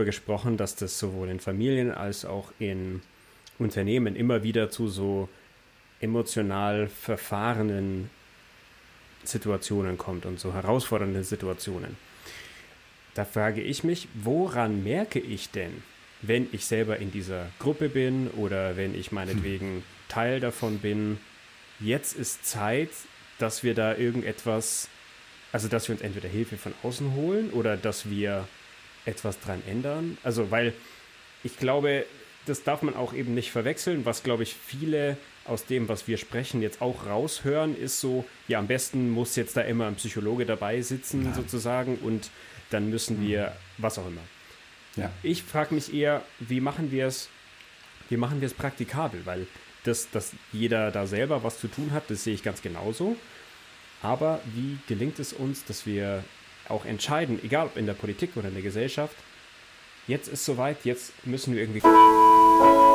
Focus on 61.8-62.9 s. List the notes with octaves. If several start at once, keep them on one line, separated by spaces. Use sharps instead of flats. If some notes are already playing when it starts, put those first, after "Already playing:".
A3 E4 B4
C#4 E4 B4 E5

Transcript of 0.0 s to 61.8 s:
gesprochen, dass das sowohl in Familien als auch in Unternehmen immer wieder zu so emotional verfahrenen Situationen kommt und so herausfordernden Situationen. Da frage ich mich, woran merke ich denn, wenn ich selber in dieser Gruppe bin oder wenn ich meinetwegen hm. Teil davon bin, jetzt ist Zeit, dass wir da irgendetwas, also dass wir uns entweder Hilfe von außen holen oder dass wir etwas dran ändern. Also weil ich glaube, das darf man auch eben nicht verwechseln. Was, glaube ich, viele aus dem, was wir sprechen, jetzt auch raushören, ist so, ja, am besten muss jetzt da immer ein Psychologe dabei sitzen, Nein. sozusagen, und dann müssen wir, mhm. was auch immer. Ja. Ich frage mich eher, wie machen wir es, wie machen wir es praktikabel, weil das, dass jeder da selber was zu tun hat, das sehe ich ganz genauso. Aber wie gelingt es uns, dass wir auch entscheiden, egal ob in der Politik oder in der Gesellschaft, jetzt ist soweit, jetzt müssen wir irgendwie